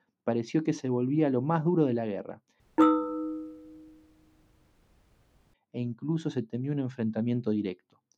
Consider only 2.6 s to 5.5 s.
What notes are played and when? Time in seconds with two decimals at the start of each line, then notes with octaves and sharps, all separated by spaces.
2.78 D#4 B4 D#6 E6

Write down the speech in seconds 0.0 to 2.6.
Pareció que se volvía lo más duro de la guerra